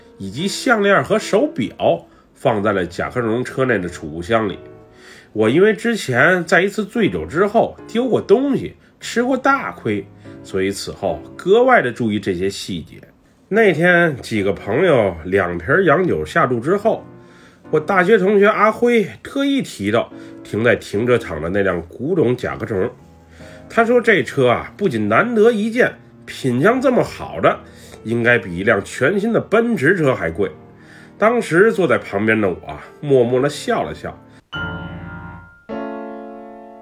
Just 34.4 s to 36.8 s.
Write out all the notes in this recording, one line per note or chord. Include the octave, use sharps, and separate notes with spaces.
A1 F2 D3 F6 F#7
A3 C#4 F4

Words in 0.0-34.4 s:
以及项链和手表放在了甲壳虫车内的储物箱里。我因为之前在一次醉酒之后丢过东西，吃过大亏，所以此后格外的注意这些细节。那天几个朋友两瓶洋酒下肚之后。我大学同学阿辉特意提到停在停车场的那辆古董甲壳虫，他说这车啊不仅难得一见，品相这么好的，应该比一辆全新的奔驰车还贵。当时坐在旁边的我啊默默地笑了笑，